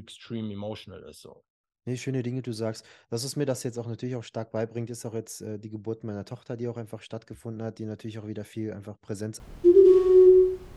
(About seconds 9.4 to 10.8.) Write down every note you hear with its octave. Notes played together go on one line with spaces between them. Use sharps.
F4
G4
F#4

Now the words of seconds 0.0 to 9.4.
extrem emotional ist. So. Nee, schöne Dinge, du sagst. Das, was mir das jetzt auch natürlich auch stark beibringt, ist auch jetzt äh, die Geburt meiner Tochter, die auch einfach stattgefunden hat, die natürlich auch wieder viel einfach Präsenz